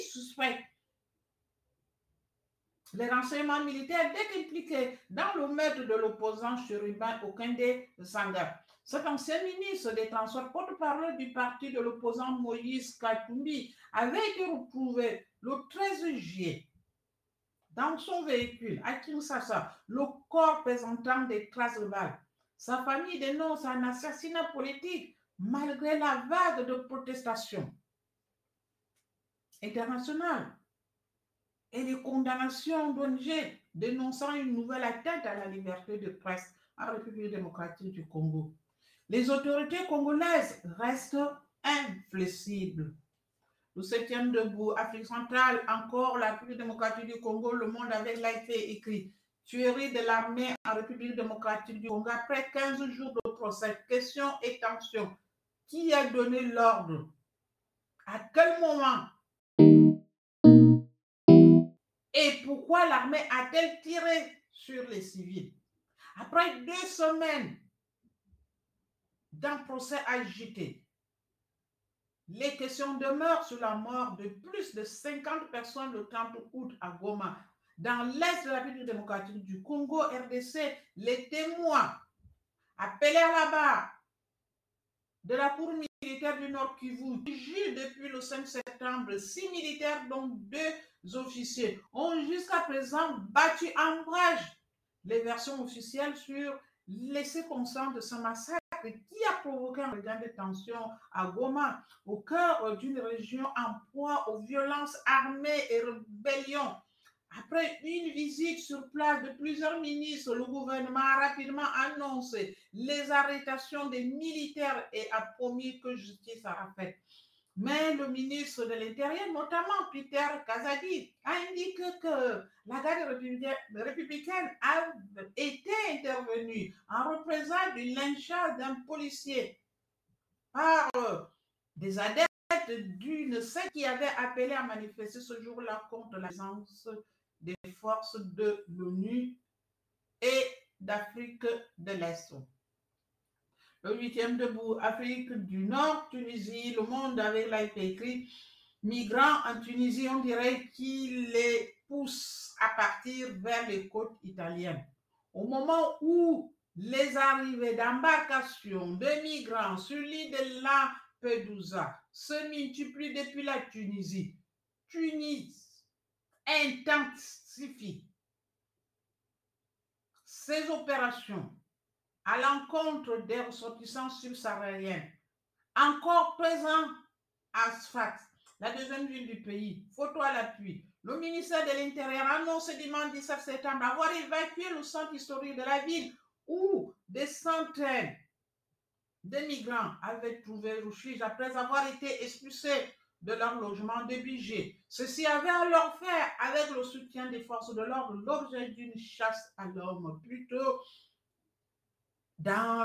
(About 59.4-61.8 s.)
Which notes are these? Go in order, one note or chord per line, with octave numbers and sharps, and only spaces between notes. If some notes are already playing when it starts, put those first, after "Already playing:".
D#3 G3 A#3 D#4
B2 A#3 D#4
E3 G3 B3 E4